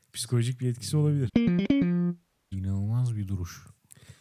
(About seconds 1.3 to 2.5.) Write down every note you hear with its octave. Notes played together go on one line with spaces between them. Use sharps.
A#3
F3
G3
C#4
F3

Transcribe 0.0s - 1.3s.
Psikolojik bir etkisi olabilir.